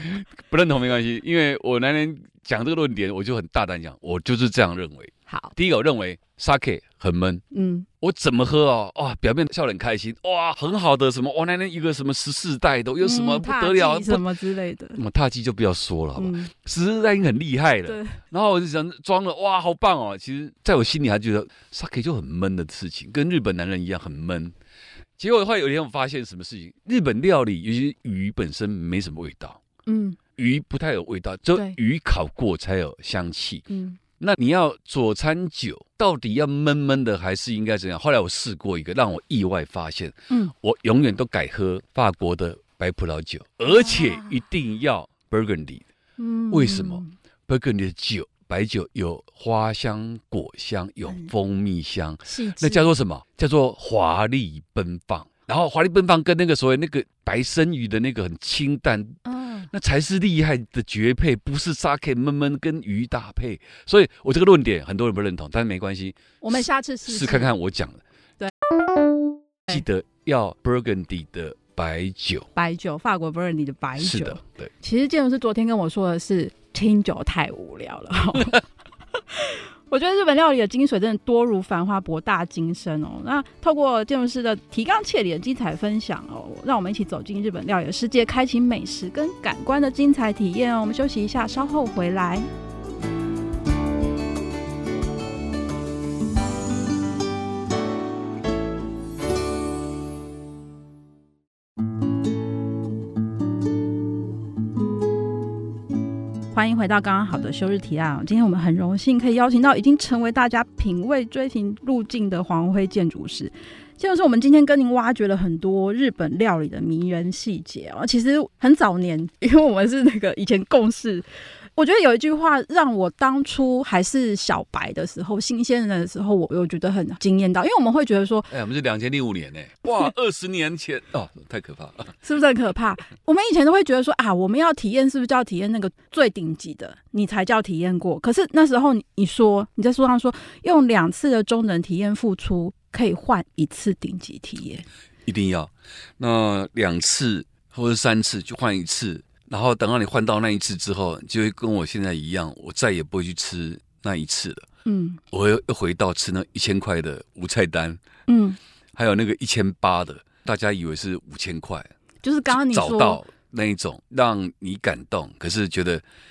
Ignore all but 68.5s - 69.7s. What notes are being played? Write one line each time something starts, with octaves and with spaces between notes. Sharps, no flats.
D5
E4
F5
F#4
D4